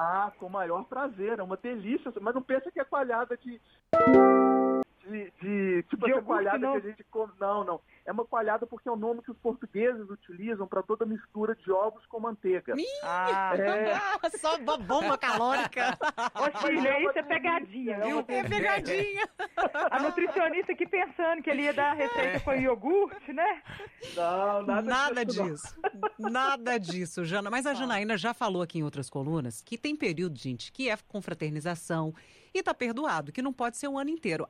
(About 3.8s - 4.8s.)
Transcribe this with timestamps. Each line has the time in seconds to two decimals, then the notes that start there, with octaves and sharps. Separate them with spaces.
3.93 E5
4.00 A#4
4.07 C4
4.14 G4